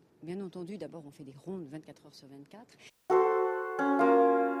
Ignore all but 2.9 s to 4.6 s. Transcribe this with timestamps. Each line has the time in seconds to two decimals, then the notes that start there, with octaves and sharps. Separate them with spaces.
3.10 F#4 A4 C5
3.79 C#4
3.99 A#3 F4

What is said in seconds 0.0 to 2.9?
Bien entendu, d'abord on fait des rondes 24 heures sur 24